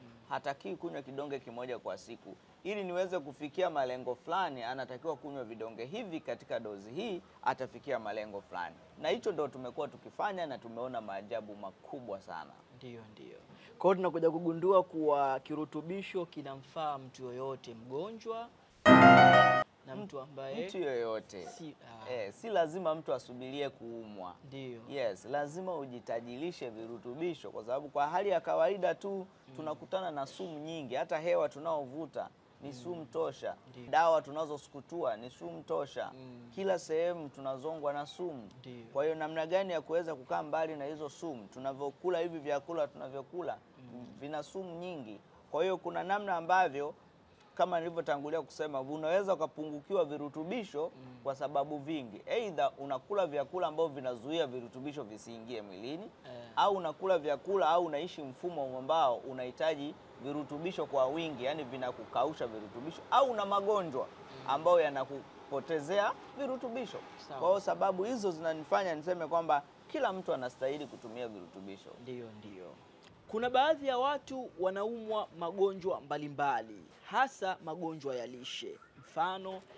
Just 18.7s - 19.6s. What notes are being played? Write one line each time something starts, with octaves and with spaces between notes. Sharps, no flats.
C2 C3 F3 D#5
F5
F#5
D#5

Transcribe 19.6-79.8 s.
na mtu ambaye Mtu yoyote si, ah, eh, si lazima mtu asubirie kuumwa. ndio. Yes, lazima ujitajirishe virutubisho kwa sababu kwa hali ya kawaida tu tunakutana na sumu nyingi. Hata hewa tunaovuta ni sumu tosha, Ndiyo. dawa tunazosukutua ni sumu tosha, Mm. kila sehemu tunazongwa na sumu. Kwa hiyo namna gani ya kuweza kukaa mbali na hizo sumu? Tunavyokula hivi vyakula tunavyokula vina sumu nyingi. Kwa hiyo kuna namna ambavyo kama nilivyotangulia kusema unaweza ukapungukiwa virutubisho kwa sababu vingi. Aidha unakula vyakula ambavyo vinazuia virutubisho visiingie mwilini Eh. au unakula vyakula au unaishi mfumo ambao unahitaji virutubisho kwa wingi, yani vinakukausha virutubisho, au una magonjwa ambayo yanakupotezea virutubisho. Kwa hiyo sababu hizo zinanifanya niseme kwamba kila mtu anastahili kutumia virutubisho. Ndio, ndio. Kuna baadhi ya watu wanaumwa magonjwa mbalimbali, hasa magonjwa ya lishe, mfano